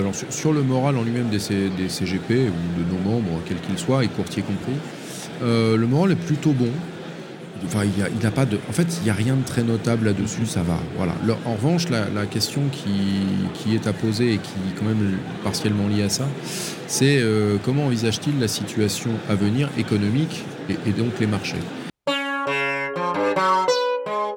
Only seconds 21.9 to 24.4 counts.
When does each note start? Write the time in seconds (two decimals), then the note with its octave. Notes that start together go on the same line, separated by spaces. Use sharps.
22.07 C#4
22.47 C#3
22.96 F3
23.14 G2
23.36 F#3
23.68 B4
24.06 G#3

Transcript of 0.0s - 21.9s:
Alors sur, le moral en lui-même des, CGP ou de nos membres, quels qu'ils soient, et courtiers compris, le moral est plutôt bon. En fait, il n'y a rien de très notable là-dessus. Ça va. Voilà. En revanche, la, question qui, est à poser et qui est quand même partiellement liée à ça, c'est euh, comment envisage-t-il la situation à venir économique et, et donc les marchés?